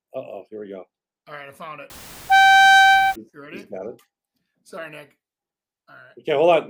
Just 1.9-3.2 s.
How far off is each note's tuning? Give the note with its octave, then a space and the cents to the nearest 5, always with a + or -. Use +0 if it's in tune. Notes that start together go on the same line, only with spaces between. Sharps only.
G5 -20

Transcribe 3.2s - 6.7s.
You ready? got it. Sorry, Nick. All right. Okay, hold on.